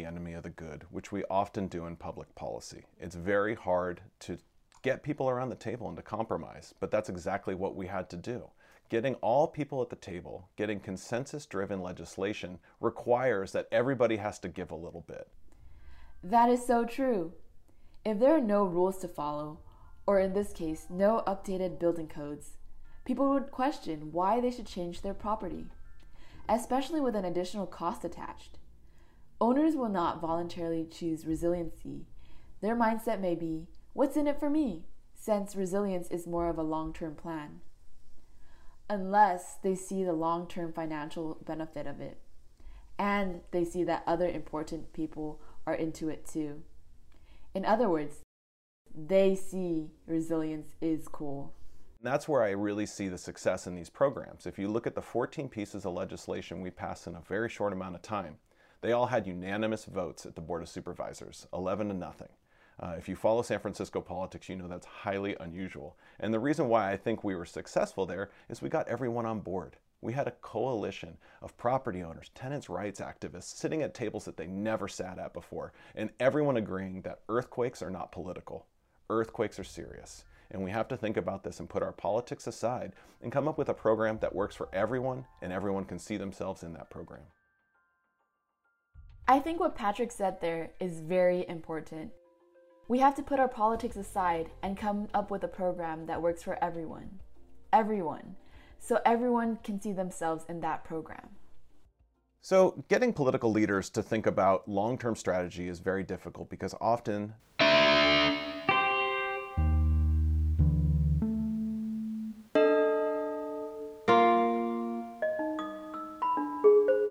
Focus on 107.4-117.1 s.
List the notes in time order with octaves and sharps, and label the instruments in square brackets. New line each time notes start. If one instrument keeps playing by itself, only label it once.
[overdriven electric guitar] D4 E5
[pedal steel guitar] G4 C5
[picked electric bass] D#2
D2 D3 E3
A3
[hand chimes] D4 A4 D#5
[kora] A#3 F4
[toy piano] D#5
D#4
D#6
E6
B5
D4
G#4
C5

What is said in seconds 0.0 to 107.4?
enemy of the good, which we often do in public policy. It's very hard to get people around the table and to compromise, but that's exactly what we had to do. Getting all people at the table, getting consensus driven legislation requires that everybody has to give a little bit. That is so true. If there are no rules to follow, or in this case, no updated building codes, people would question why they should change their property, especially with an additional cost attached. Owners will not voluntarily choose resiliency. Their mindset may be, what's in it for me? Since resilience is more of a long term plan. Unless they see the long term financial benefit of it, and they see that other important people are into it too. In other words, they see resilience is cool. That's where I really see the success in these programs. If you look at the 14 pieces of legislation we passed in a very short amount of time, they all had unanimous votes at the Board of Supervisors, 11 to nothing. Uh, if you follow San Francisco politics, you know that's highly unusual. And the reason why I think we were successful there is we got everyone on board. We had a coalition of property owners, tenants' rights activists sitting at tables that they never sat at before, and everyone agreeing that earthquakes are not political. Earthquakes are serious. And we have to think about this and put our politics aside and come up with a program that works for everyone and everyone can see themselves in that program. I think what Patrick said there is very important. We have to put our politics aside and come up with a program that works for everyone. Everyone so everyone can see themselves in that program. So, getting political leaders to think about long term strategy is very difficult because often